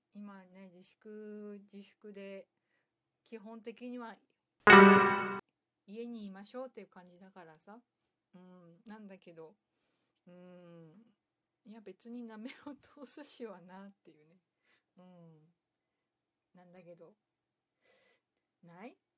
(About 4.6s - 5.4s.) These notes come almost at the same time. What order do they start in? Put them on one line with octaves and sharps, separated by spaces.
G#3 F#4 G3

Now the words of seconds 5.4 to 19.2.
家にいましょうっていう感じだからさ。うんなんだけど。うんいや別になめろうとお寿司はなっていうね。うんなんだけど。ない？